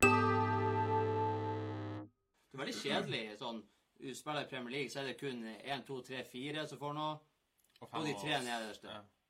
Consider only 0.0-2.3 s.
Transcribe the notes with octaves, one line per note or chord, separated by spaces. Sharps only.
G#2 B3 G4 A4 A5 D#6 E7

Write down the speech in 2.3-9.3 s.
Det er veldig kjedelig sånn spiller i Premier League, så er det kun 1, 2, 3, 4 som får noe. Og, Og de tre nederste. Ja.